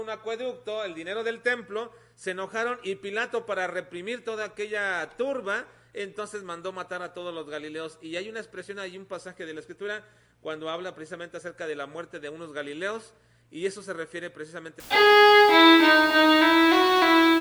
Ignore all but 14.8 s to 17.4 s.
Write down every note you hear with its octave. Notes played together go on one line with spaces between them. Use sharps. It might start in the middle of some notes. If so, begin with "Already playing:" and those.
G#4
E4
D#4
D#4
E4
F#4
E4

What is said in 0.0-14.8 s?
un acueducto, el dinero del templo, se enojaron y Pilato para reprimir toda aquella turba, entonces mandó matar a todos los galileos. Y hay una expresión, hay un pasaje de la escritura cuando habla precisamente acerca de la muerte de unos galileos y eso se refiere precisamente